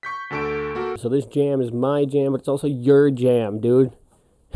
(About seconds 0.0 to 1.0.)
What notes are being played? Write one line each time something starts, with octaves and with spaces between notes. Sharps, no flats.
C#6 G6 B6
D2 D3 A4 C#6 D7
A#3 F#4 A4